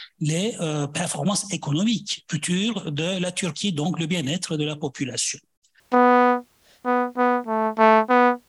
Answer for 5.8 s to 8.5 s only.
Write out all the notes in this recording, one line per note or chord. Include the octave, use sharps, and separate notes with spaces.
B3
B3
B3
A3
A3
B3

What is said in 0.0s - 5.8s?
les euh, performances économiques futures de la Turquie, donc le bien-être de la population.